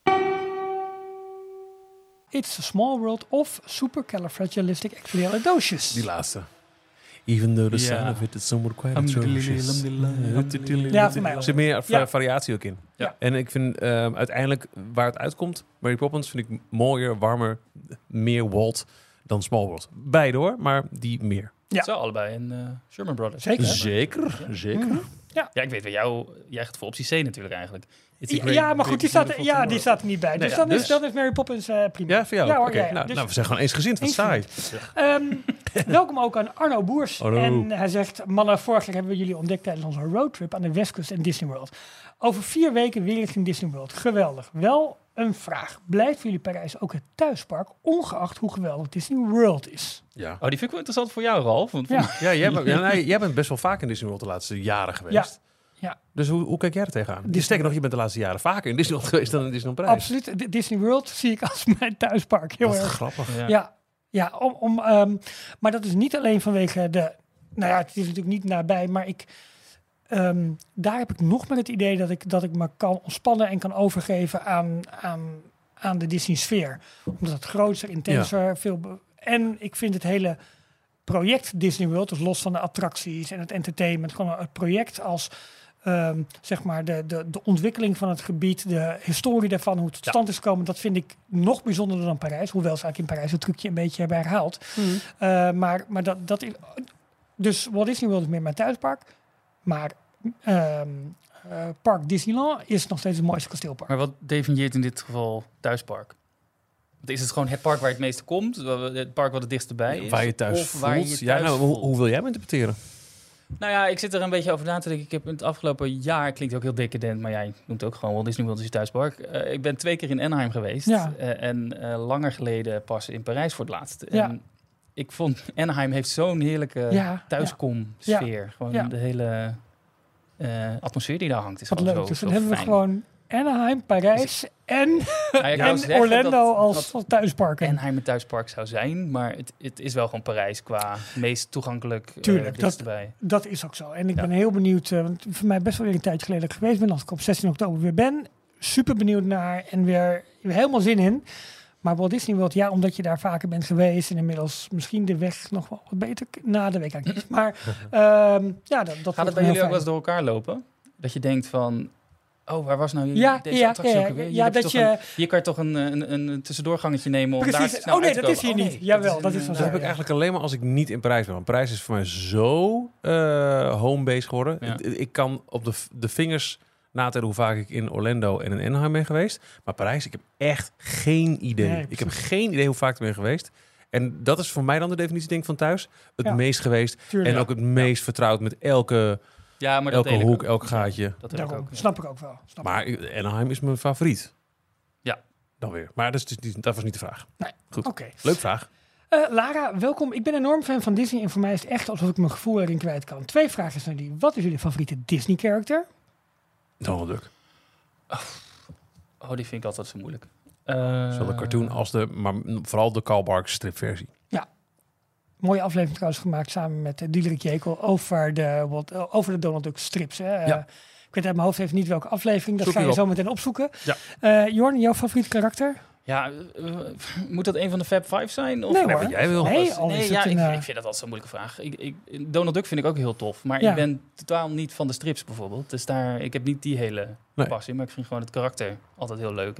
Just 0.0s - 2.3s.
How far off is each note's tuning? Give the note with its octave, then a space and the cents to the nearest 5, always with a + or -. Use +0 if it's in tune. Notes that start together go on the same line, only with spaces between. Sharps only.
G4 -40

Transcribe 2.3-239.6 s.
It's a small world of supercalifragilisticexpialidocious. Die laatste. Even though the Ja. sound of it is somewhat quite Ja, voor mij Er ook. zit meer Ja. variatie ook in. Ja. En ik vind ehm, uiteindelijk waar het uitkomt, Mary Poppins vind ik mooier, warmer, meer Walt dan Small World. Beide hoor, maar die meer. Ja. Zo, allebei een eh, Sherman Brothers. Zeker. Zeker, zeker. Mhm. Ja, ik weet wel, jou, jij gaat voor optie C natuurlijk eigenlijk. Ja, great, ja, maar goed, die staat, ja, die staat er niet bij. Nee, dus, ja, dan, is, dus- dan is Mary Poppins eh, prima. Ja, voor jou. Ja, hoor, ja, ja. nou, Dus- nou, we zijn gewoon eensgezind. Wat saai. Ehm, welkom ook aan Arno Boers. En hij zegt, mannen, vorig jaar hebben we jullie ontdekt tijdens onze roadtrip aan de Westkust en Disney World. Over vier weken weer in Disney World. Geweldig. Wel een vraag. Blijft voor jullie Parijs ook het thuispark, ongeacht hoe geweldig Disney World is? Ja. Oh, die vind ik wel interessant voor jou, Ralf. Want Ja. Ja, jij, bent- ja, nee, jij bent best wel vaak in Disney World de laatste jaren geweest. Ja. Dus hoe, hoe kijk jij er tegenaan? Disney- Sterker nog, je bent de laatste jaren vaker in Disney World geweest dan in Disneyland Parijs. Absoluut. D- Disney World zie ik als mijn thuispark. Heel Wat erg. grappig. Ja. Ja, ja om, om, ehm, maar dat is niet alleen vanwege de. Nou ja, het is natuurlijk niet nabij, maar ik. Ehm, daar heb ik nog meer het idee dat ik, dat ik me kan ontspannen en kan overgeven aan, aan, aan de Disney-sfeer. Omdat het groter, intenser, veel. En ik vind het hele project Disney World, dus los van de attracties en het entertainment, gewoon het project als. ehm, zeg maar de, de, de ontwikkeling van het gebied, de historie daarvan, hoe het tot Ja. stand is gekomen, dat vind ik nog bijzonderder dan Parijs. Hoewel ze eigenlijk in Parijs het trucje een beetje hebben herhaald. Eh, maar maar dat, dat is. Dus Walt Disney World is meer mijn thuispark. Maar ehm, eh, Park Disneyland is nog steeds het mooiste kasteelpark. Maar wat definieert in dit geval thuispark? Want is het gewoon het park waar je het meeste komt? Het park wat het dichtst bij is? Waar je thuis Of voelt. je ja, thuis nou, hoe, voelt? hoe wil jij hem interpreteren? Nou ja, ik zit er een beetje over na te denken. Ik heb in het afgelopen jaar, klinkt ook heel decadent, maar jij noemt ook gewoon Walt Disney World is je thuispark. Eh, ik ben twee keer in Anaheim geweest. Ja. Eh, en eh, langer geleden pas in Parijs voor het laatst. Ja. En ik vond Anaheim heeft zo'n heerlijke Ja, thuiskom sfeer. Gewoon Ja. de hele eh, atmosfeer die daar hangt. Is Wat leuk. Zo, Dus dan hebben we gewoon Anaheim, Parijs en, Nou en Orlando dat- als, als thuisparken. Anaheim een thuispark zou zijn, maar het, het is wel gewoon Parijs qua meest toegankelijk. eh, Tuurlijk, dat-. Dat is ook zo. En ik ben heel benieuwd, eh, want voor mij best wel weer een tijdje geleden geweest ben, als ik op 16 oktober weer ben. Super benieuwd naar en weer, weer helemaal zin in. Maar Walt Disney World, ja, omdat je daar vaker bent geweest en inmiddels misschien de weg nog wel wat beter. Na de week eigenlijk niet. Maar ehm, ja, dat, dat Gaat het bij heel jullie ook wel eens door elkaar lopen? Dat je denkt van, oh, waar was nou je, Ja, deze ja, attractie ja, ook alweer? Hier ja, dat je... een- hier kan je toch een, een, een, tussendoorgangetje nemen om daar Precies. snel Oh, nee, uit te dat is hier Oh, niet. nee, Jawel, dat is een, zo. Dat heb ik eigenlijk alleen maar als ik niet in Parijs ben. Want Parijs is voor mij zo eh homebase geworden. Ja. Ik- Ik kan op de, de vingers natellen hoe vaak ik in Orlando en in Anaheim ben geweest. Maar Parijs, ik heb echt geen idee. Nee, ik heb geen idee hoe vaak ik ben geweest. En dat is voor mij dan de definitie denk ik, van thuis. Het Ja. meest geweest. Tuurlijk. En ook het meest vertrouwd met elke, Ja, maar dat elke hoek, ook. elk gaatje. Dat heb ik Daarom, ook. ja. snap ik ook wel. Snap ik. Maar Anaheim is mijn favoriet. dan weer. Maar dat, is dus niet, dat was niet de vraag. Goed. Oké. Leuk vraag. Eh, Lara, welkom. Ik ben enorm fan van Disney en voor mij is het echt alsof ik mijn gevoel erin kwijt kan. Twee vragen zijn die. Wat is jullie favoriete Disney-character? Donald Duck. Oh, die vind ik altijd zo moeilijk. Zowel de Eh, cartoon als de, maar vooral de Karl Barks stripversie. Mooie aflevering trouwens gemaakt samen met uh, Diederik Jekel over de, wat, eh, over de Donald Duck strips. Hè. Eh, Ja. ik weet uit mijn hoofd even niet welke aflevering. Dat Zoek ga je op. zo meteen opzoeken. Ja. Eh, Jorn, jouw favoriete karakter? Ja, eh, moet dat een van de Fab Five zijn? Of Nee, wat jij wil. Nee, Nee, ja, een, ik, eh, ik vind dat altijd zo'n moeilijke vraag. Ik, ik, Donald Duck vind ik ook heel tof. Maar Ja. ik ben totaal niet van de strips bijvoorbeeld. Dus daar, ik heb niet die hele Nee. passie. Maar ik vind gewoon het karakter altijd heel leuk.